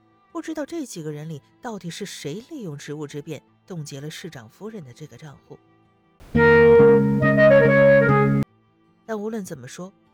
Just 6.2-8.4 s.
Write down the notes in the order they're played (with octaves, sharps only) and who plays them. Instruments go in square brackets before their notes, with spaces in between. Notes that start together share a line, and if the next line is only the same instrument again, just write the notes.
[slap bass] F2 D#3 A#3 [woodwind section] A#4
[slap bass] C#3 G#3 C#4
[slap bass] C#3 G#3 C#4 [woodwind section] D#5
[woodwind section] D#5
C#5
A#4
[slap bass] C#3 G#3 C#4 [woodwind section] C#5
[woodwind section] A#4
[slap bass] C#3 G#3 C#4 [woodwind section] G#4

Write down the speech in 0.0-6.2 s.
不知道这几个人里到底是谁利用职务之便冻结了市长夫人的这个账户。